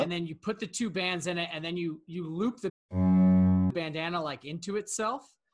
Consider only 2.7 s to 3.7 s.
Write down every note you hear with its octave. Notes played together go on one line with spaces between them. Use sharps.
F#2